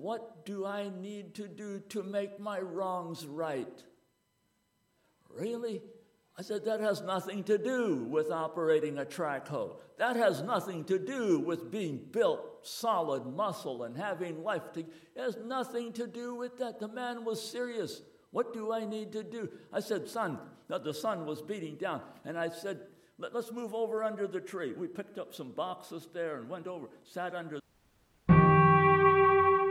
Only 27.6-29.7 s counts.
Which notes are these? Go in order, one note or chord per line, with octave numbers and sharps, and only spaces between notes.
F#2 D#3 F3 G4 C#6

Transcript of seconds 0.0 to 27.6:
What do I need to do to make my wrongs right? Really? I said, That has nothing to do with operating a track hoe. That has nothing to do with being built solid muscle and having life. To, it has nothing to do with that. The man was serious. What do I need to do? I said, Son, the sun was beating down. And I said, Let, us move over under the tree. We picked up some boxes there and went over, sat under